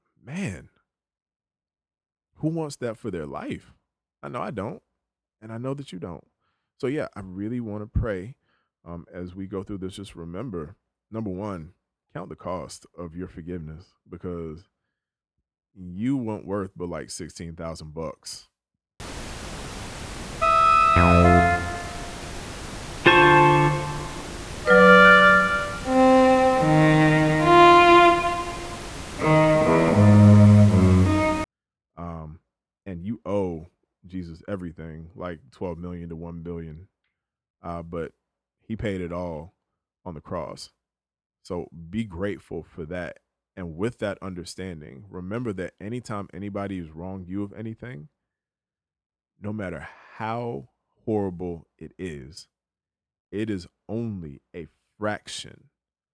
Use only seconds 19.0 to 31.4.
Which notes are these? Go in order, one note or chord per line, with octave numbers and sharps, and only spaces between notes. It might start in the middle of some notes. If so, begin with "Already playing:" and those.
E5 D#6
F2
F4
D3 F4 C5 A5 C#6
F#3 B4 D5 F6
F#6
C4
D#3
F4
D#3
E2
G#2
F#2
D#4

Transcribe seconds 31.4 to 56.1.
um, and you owe Jesus everything, like twelve million to one billion uh, but he paid it all on the cross. So be grateful for that. And with that understanding, remember that anytime anybody has wronged you of anything, no matter how horrible it is, it is only a fraction